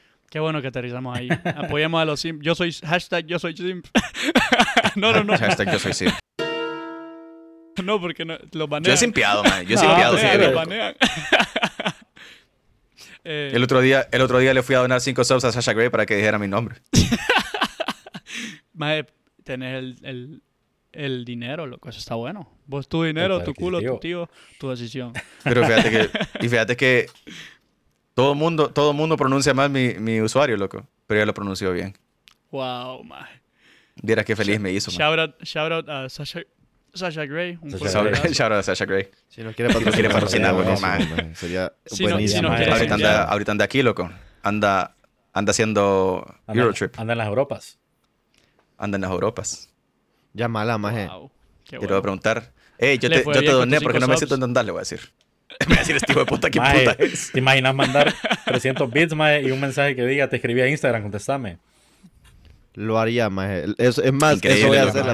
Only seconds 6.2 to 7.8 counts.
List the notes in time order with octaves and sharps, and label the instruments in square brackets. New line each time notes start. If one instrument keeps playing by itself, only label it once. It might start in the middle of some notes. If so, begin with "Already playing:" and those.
[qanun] E4 A#4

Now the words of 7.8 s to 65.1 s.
no, porque no, los Yo banean. he simpeado, maje. Yo he No, simpeado, pues, sí, los banean. Eh, El otro, día, el otro día le fui a donar 5 subs a Sasha Grey para que dijera mi nombre. mae, tenés el, el, el dinero, loco. Eso está bueno. Vos tu dinero, tu culo, tu tío, tu decisión. Pero fíjate que, y fíjate que todo mundo, todo mundo pronuncia mal mi, mi usuario, loco. Pero ella lo pronunció bien. Wow, mae. Vieras qué feliz me hizo, man. Shout out, shout out a Sasha, Sasha Gray. Un Sasha Shout Grey. abrazo. shout out a Sasha Grey. Si nos quiere patrocinar, quiere patrocinar, buenísimo, man. man. Sería Si no- si buenísimo. no man. Ahorita anda, ahorita anda aquí, loco. Anda, anda haciendo Eurotrip. anda en las Europas. Anda en las Europas. Llámala, maje. Wow. Qué Y le voy a preguntar, hey, yo te, yo te doné porque no me siento en andar, le voy a decir. Me va a decir este hijo de puta, ¿qué Maje, puta es? ¿Te imaginas mandar 300 bits, maje, y un mensaje que diga, te escribí a Instagram, contestame? Lo haría, maje. Es, es más, Increíble, eso voy a hacer maje.